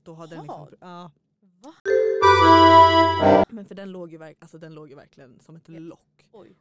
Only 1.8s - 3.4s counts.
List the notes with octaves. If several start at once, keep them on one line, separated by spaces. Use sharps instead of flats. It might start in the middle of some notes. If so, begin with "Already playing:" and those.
G4 A4 C5
F#2 G4 B4 D6
E4 B5
G2 C3 D#3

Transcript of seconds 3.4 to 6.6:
Men för den låg ju, verk, alltså, den låg ju verkligen som ett lock Oj,